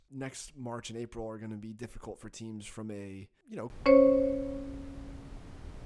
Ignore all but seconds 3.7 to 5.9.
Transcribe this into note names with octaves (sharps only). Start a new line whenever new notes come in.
C#4 C5 C#5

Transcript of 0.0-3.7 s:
Next March and April are going to be difficult for teams from a, you know,